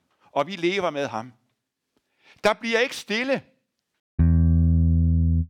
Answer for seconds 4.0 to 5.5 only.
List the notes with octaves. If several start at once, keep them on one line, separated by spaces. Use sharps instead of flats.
E2